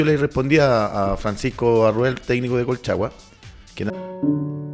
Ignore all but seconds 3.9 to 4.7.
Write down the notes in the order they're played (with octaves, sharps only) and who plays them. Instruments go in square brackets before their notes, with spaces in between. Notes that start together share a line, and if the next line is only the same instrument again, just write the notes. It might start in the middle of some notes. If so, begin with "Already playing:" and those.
Already playing: [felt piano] F#3 C#5
D3